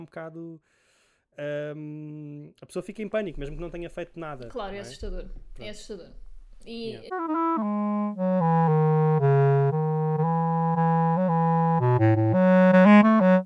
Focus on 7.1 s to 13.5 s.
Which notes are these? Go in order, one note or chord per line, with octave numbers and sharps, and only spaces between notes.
F#4
E4
D#4
E4
A3
G#3
F#3
E3
D#3
C#3
D#3
D#3
E3
E3
F#3
E3
B2
A2
A2
F#3
F#3
G#3
A3
F#3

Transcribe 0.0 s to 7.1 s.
um bocado. Um, a pessoa fica em pânico, mesmo que não tenha feito nada. Claro, é, é assustador. É Pronto. É assustador. E yeah.